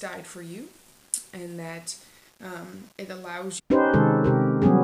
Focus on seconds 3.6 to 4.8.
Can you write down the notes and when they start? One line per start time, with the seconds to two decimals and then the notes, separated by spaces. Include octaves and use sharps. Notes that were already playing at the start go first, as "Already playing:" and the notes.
3.70 C#4 D#4 G4 B4 C5
3.94 C3 D#3 G#3 A4
4.24 C3 G4 A#4
4.62 F#3 G3 B3 C#4 G#4